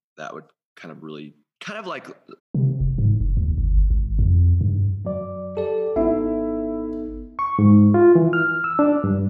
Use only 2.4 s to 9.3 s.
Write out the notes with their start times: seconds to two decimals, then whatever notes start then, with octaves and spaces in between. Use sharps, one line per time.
2.54 C3
2.80 E1
2.98 G#2
3.21 F1
3.37 D#2
3.58 G1
3.90 G#1
4.19 F2
4.61 G2
5.05 F#2 F#3 D5
5.57 G4 A4 D5
5.96 G#1 B3 D#4 E4
7.39 C#6
7.59 G#2
7.94 F4
8.15 E3
8.33 F6
8.64 E6
8.79 D4
9.04 G2